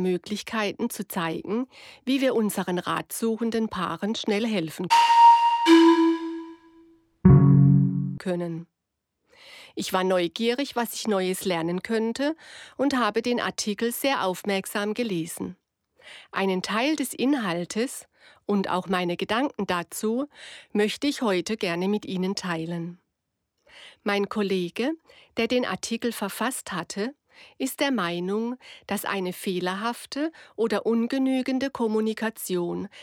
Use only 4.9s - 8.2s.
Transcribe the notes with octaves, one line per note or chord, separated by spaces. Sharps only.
A#5
E4
C#3 F#3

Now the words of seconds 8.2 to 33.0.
können. Ich war neugierig, was ich Neues lernen könnte und habe den Artikel sehr aufmerksam gelesen. Einen Teil des Inhaltes und auch meine Gedanken dazu möchte ich heute gerne mit Ihnen teilen. Mein Kollege, der den Artikel verfasst hatte, ist der Meinung, dass eine fehlerhafte oder ungenügende Kommunikation